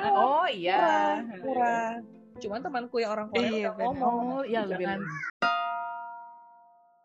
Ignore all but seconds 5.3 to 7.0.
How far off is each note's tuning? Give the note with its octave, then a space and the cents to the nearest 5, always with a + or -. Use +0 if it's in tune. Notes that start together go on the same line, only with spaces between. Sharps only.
F5 +0 A#5 +25 D#6 +0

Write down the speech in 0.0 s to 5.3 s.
oh iya. murah, murah. Cuman temanku yang orang Korea Iya, ngomong, Oh iya lebih jangan,